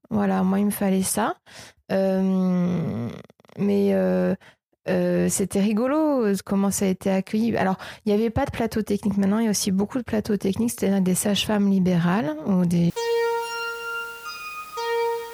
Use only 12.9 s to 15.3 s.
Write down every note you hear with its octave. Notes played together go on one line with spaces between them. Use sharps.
A#4
F6
D#6
A#4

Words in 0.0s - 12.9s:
Voilà, moi il me fallait ça. Euh, mais euh, euh, c'était rigolo comment ça a été accueilli. Alors, il n'y avait pas de plateau technique. Maintenant, il y a aussi beaucoup de plateaux techniques, c'est-à-dire des sages-femmes libérales ou des